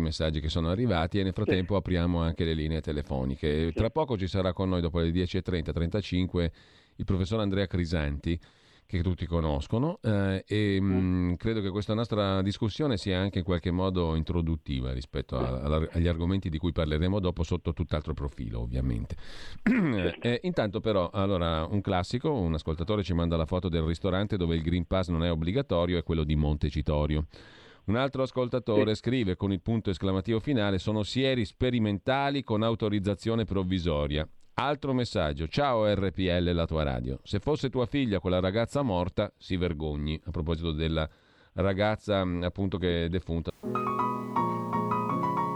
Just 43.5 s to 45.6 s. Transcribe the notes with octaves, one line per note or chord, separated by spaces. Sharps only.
B2 G#3
D#6
C#6
B2 G#3 B5 D#6
A#2 F3 G#3 A#5 C#6
A#2 F3 G#3 A#5 C#6
B5 D#6
C#3 F3 G#3 C#6
B5
A#5 C#6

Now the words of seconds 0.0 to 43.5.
messaggi che sono arrivati e nel frattempo sì. apriamo anche le linee telefoniche. Sì. Tra poco ci sarà con noi, dopo le 10.30-35, il professor Andrea Crisanti che tutti conoscono eh, e mh, mm, credo che questa nostra discussione sia anche in qualche modo introduttiva rispetto a, a, agli argomenti di cui parleremo dopo sotto tutt'altro profilo ovviamente. eh, intanto però, allora, un classico, un ascoltatore ci manda la foto del ristorante dove il Green Pass non è obbligatorio, è quello di Montecitorio. Un altro ascoltatore scrive con il punto esclamativo finale: Sono sieri sperimentali con autorizzazione provvisoria. Altro messaggio, ciao RPL, la tua radio. Se fosse tua figlia quella ragazza morta, si vergogni, a proposito della ragazza mm, appunto che è defunta